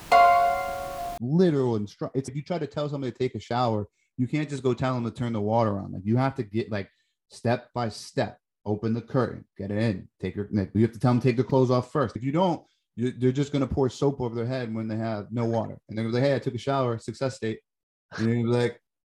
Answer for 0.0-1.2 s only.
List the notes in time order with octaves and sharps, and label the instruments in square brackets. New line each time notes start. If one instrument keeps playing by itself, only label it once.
[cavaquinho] C#5 F5 F#5 C6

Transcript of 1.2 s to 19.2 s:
literal instruction it's if you try to tell somebody to take a shower you can't just go tell them to turn the water on like you have to get like step by step open the curtain get it in take your you have to tell them to take their clothes off first if you don't you, they're just going to pour soap over their head when they have no water and they're going to say hey i took a shower success state and you're like